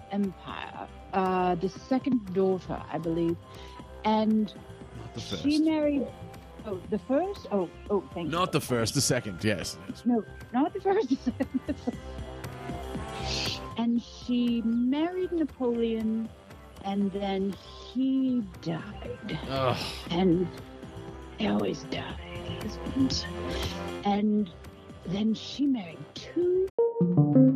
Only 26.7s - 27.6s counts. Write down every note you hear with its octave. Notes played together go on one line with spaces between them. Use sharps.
A#4
F3
D3
C4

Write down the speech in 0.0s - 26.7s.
Empire, uh, the second daughter, I believe, and Not the she married. Oh, the first? Oh, oh, thank you. Not the first, the second, yes. yes. No, not the first. the second. and she married Napoleon, and then he died Ugh. and they always die, husbands. And then she married two